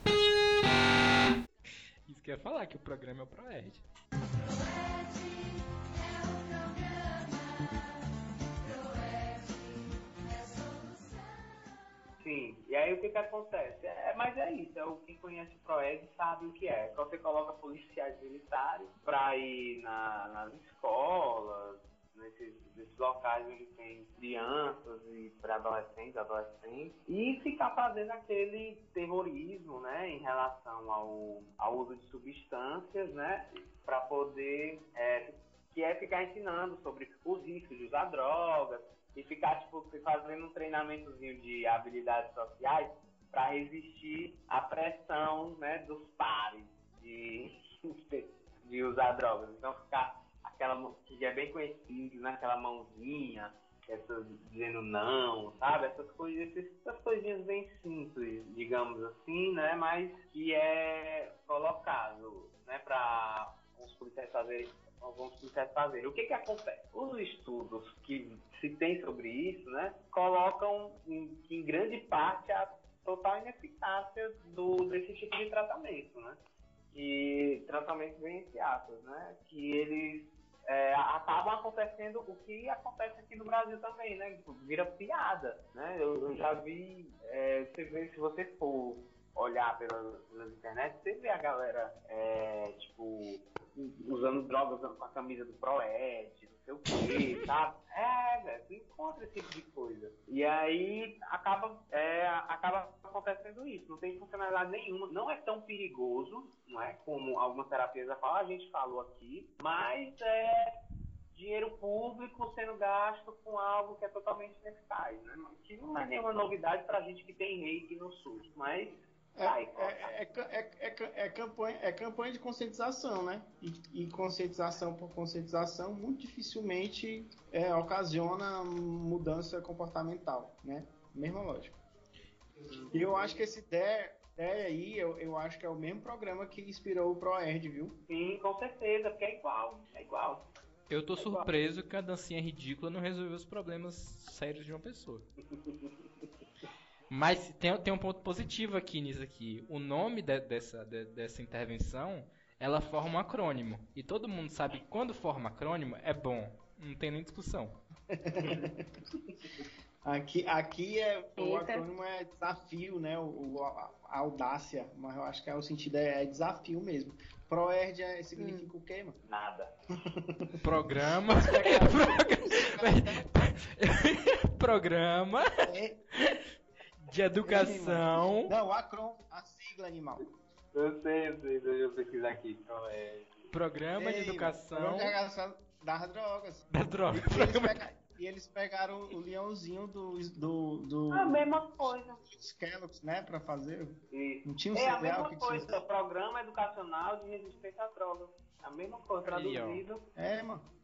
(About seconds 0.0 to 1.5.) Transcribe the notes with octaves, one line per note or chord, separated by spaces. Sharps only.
G#4
B3 G4